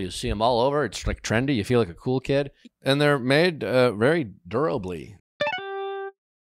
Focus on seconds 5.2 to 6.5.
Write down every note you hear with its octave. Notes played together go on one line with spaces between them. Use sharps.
D5
A5
F#5
G4